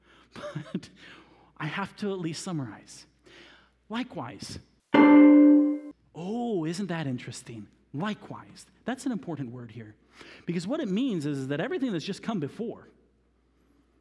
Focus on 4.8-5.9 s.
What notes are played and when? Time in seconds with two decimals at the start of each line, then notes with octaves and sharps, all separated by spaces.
4.94 D4 G4 A4 C5 D5 A5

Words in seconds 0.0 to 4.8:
But I have to at least summarize. Likewise.